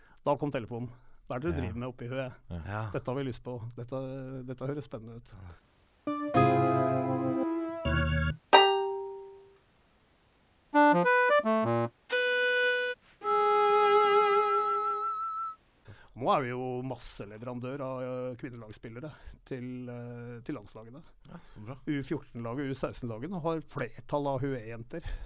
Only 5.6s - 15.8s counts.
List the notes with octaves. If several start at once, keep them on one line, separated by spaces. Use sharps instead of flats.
D4 D5
G#2 C3 C4 E4 F4 G#4
D#2 B2 D#3 C#5 F6 F#6
G4 A#5
D4
F3
B4
D5
A3
A#2
B4
G#4 E6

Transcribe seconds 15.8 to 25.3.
Og nå er vi jo masseleverandør av kvinnelagsspillere til, til landslagene. ja. U14-laget og U16-lagene har flertall av Hue-jenter